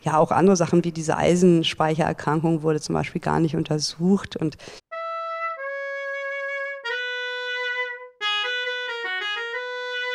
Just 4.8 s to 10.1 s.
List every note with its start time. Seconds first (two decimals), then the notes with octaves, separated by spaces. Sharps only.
4.92 E5
5.58 C#5
6.85 A#4
6.90 B4
8.21 G#4
8.44 B4
8.65 B4
8.88 A#4
9.04 F#4
9.21 G#4
9.36 A#4
9.54 B4